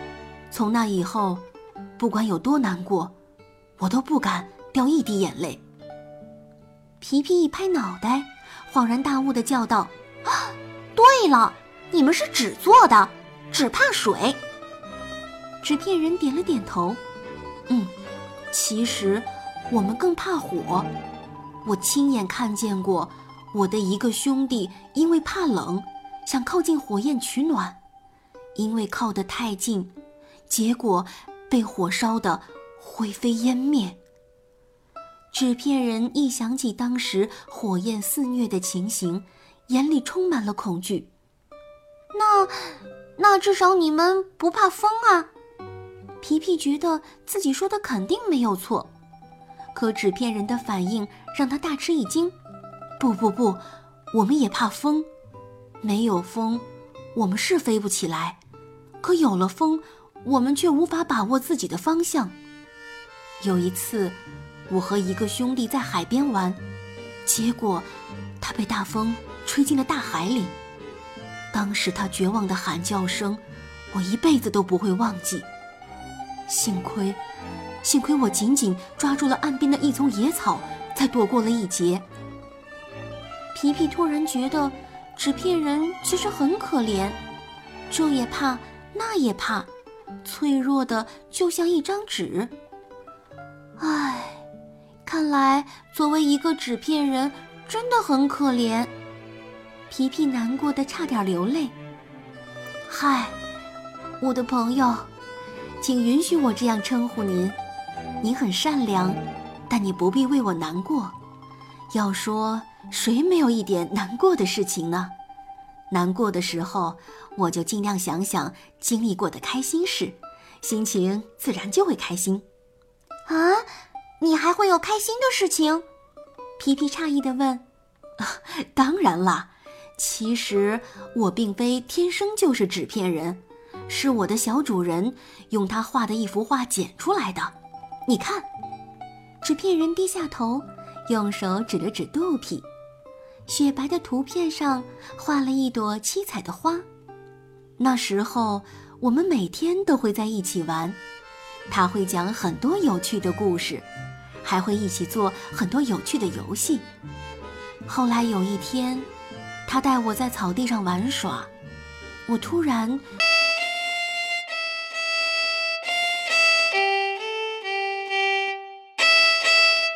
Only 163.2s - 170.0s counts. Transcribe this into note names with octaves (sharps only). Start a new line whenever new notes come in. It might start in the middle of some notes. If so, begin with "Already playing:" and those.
Already playing: E5
F5
E5
E5
F5
E5
G4
A4
G4
G4
E5
E5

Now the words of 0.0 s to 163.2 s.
从那以后，不管有多难过，我都不敢掉一滴眼泪。皮皮一拍脑袋，恍然大悟的叫道：“啊，对了，你们是纸做的，只怕水。”纸片人点了点头，嗯，其实。我们更怕火，我亲眼看见过我的一个兄弟因为怕冷，想靠近火焰取暖，因为靠得太近，结果被火烧得灰飞烟灭。纸片人一想起当时火焰肆虐的情形，眼里充满了恐惧。那，那至少你们不怕风啊？皮皮觉得自己说的肯定没有错。可纸片人的反应让他大吃一惊。不不不，我们也怕风。没有风，我们是飞不起来；可有了风，我们却无法把握自己的方向。有一次，我和一个兄弟在海边玩，结果他被大风吹进了大海里。当时他绝望的喊叫声，我一辈子都不会忘记。幸亏。幸亏我紧紧抓住了岸边的一丛野草，才躲过了一劫。皮皮突然觉得，纸片人其实很可怜，这也怕，那也怕，脆弱的就像一张纸。唉，看来作为一个纸片人，真的很可怜。皮皮难过的差点流泪。嗨，我的朋友，请允许我这样称呼您。您很善良，但你不必为我难过。要说谁没有一点难过的事情呢？难过的时候，我就尽量想想经历过的开心事，心情自然就会开心。啊，你还会有开心的事情？皮皮诧异地问。当然啦，其实我并非天生就是纸片人，是我的小主人用他画的一幅画剪出来的。你看，纸片人低下头，用手指了指肚皮，雪白的图片上画了一朵七彩的花。那时候，我们每天都会在一起玩，他会讲很多有趣的故事，还会一起做很多有趣的游戏。后来有一天，他带我在草地上玩耍，我突然